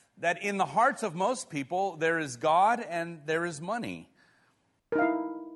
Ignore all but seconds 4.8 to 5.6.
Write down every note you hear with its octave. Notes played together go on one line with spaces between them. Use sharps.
D#4 E4 A#4 F5